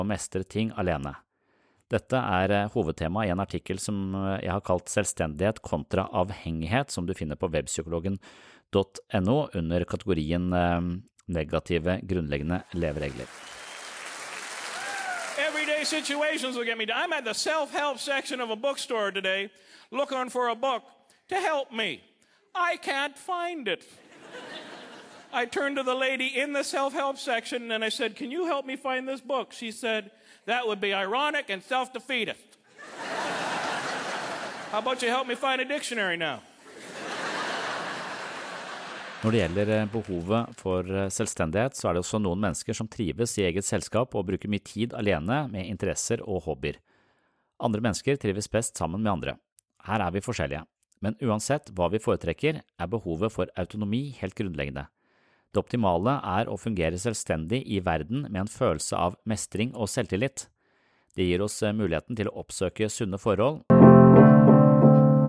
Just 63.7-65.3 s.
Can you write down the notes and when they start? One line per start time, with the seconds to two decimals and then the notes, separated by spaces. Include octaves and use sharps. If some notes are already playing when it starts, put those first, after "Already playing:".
Already playing: F2 C3 A3 C4
63.80 F2 C3 A3 C4
64.14 D3 A3 C4
64.47 D3 A3 C4
64.82 D3 A3 C4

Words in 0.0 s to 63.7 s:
å mestre ting alene. Dette er hovedtemaet hovedtema i en artikkel som eh, jeg har kalt Selvstendighet kontra avhengighet, som du finner på webpsykologen.no under kategorien eh, Negative grunnleggende leveregler. Everyday situations will get me down. I'm at the self help section of a bookstore today looking for a book to help me. I can't find it. I turned to the lady in the self help section and I said, Can you help me find this book? She said, That would be ironic and self defeatist. How about you help me find a dictionary now? Når det gjelder eh, behovet for eh, selvstendighet, så er det også noen mennesker som trives i eget selskap og bruker mye tid alene med interesser og hobbyer. Andre mennesker trives best sammen med andre. Her er vi forskjellige, men uansett hva vi foretrekker, er behovet for autonomi helt grunnleggende. Det optimale er å fungere selvstendig i verden med en følelse av mestring og selvtillit. Det gir oss eh, muligheten til å oppsøke sunne forhold